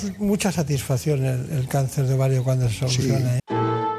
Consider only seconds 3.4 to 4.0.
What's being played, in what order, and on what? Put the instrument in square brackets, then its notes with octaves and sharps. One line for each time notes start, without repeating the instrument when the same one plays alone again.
[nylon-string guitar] A#2 F3 A#3 E4 G4 [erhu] A4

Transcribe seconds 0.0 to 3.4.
mucha satisfacción el, cáncer de ovario cuando se soluciona.